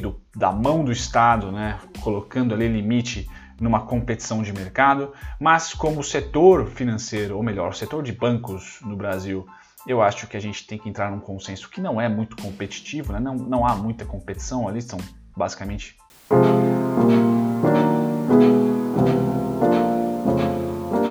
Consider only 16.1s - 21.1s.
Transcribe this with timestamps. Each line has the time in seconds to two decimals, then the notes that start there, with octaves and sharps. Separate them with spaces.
16.31 C3 F3 G#3
16.97 A#2 G3 A#3
17.63 D#3 F#3 A#3 D4
18.28 B2 G#3 B3 E4 G#4
18.94 C#2 C3 E3 G3 B3
19.60 F3 A#3 D4 F4 A4
20.25 F2 C#3 F3 A3
20.91 G3 A#3 D4